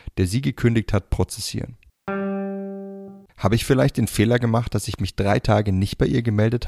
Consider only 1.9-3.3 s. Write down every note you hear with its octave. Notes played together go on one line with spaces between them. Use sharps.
G3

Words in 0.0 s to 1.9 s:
der sie gekündigt hat, prozessieren.